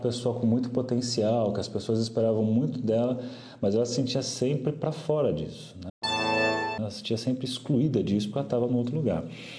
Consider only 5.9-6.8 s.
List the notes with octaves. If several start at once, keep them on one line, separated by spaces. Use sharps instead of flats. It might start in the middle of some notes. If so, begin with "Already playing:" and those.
E2 A2 A5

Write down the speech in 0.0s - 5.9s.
pessoa com muito potencial, que as pessoas esperavam muito dela, mas ela se sentia sempre para fora disso, né?